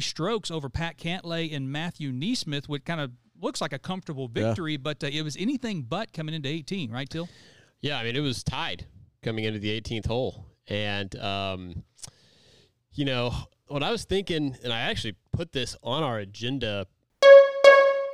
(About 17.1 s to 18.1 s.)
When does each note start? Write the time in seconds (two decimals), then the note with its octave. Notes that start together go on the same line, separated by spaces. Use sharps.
17.22 C#5
17.64 C#5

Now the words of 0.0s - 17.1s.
strokes over Pat Cantlay and Matthew NeSmith, which kind of looks like a comfortable victory, but uh, it was anything but coming into 18, right, Teal? Yeah, I mean, it was tied coming into the 18th hole. And, um, you know, what I was thinking, and I actually put this on our agenda